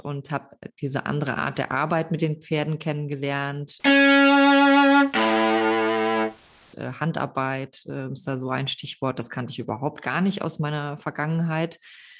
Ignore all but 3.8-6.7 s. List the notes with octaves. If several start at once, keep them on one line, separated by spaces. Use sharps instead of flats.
C#4
A2